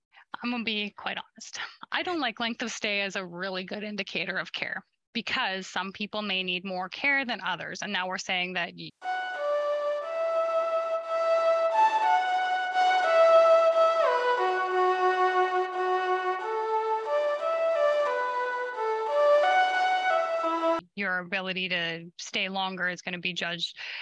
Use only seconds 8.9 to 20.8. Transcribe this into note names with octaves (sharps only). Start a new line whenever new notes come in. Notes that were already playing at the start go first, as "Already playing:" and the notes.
F#5
D5
E5
E5
A5
F#5
F#5
E5
E5
B4
F#4
F#4
F#4
A4
D5
E5
D5
B4
A4
D5
F#5
F#5
E5
E4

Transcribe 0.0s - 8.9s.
I'm to be quite honest. I don't like length of stay as a really good indicator of care because some people may need more care than others. And now we're saying that